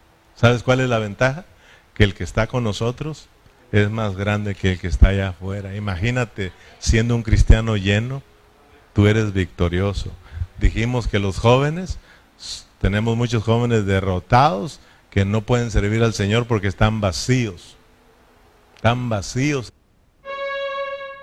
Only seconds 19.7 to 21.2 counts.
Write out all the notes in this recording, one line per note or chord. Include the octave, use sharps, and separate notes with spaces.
C#5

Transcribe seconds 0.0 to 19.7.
¿Sabes cuál es la ventaja? Que el que está con nosotros es más grande que el que está allá afuera. Imagínate, siendo un cristiano lleno, tú eres victorioso. Dijimos que los jóvenes, tenemos muchos jóvenes derrotados que no pueden servir al Señor porque están vacíos. Están vacíos